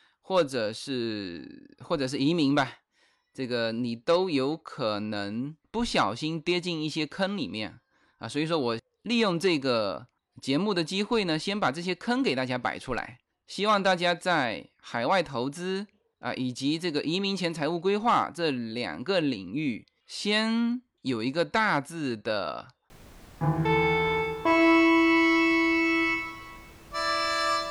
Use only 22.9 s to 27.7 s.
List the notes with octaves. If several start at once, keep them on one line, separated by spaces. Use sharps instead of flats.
D#2 E3
A4
E4 B5 C#6 E6
E4 D5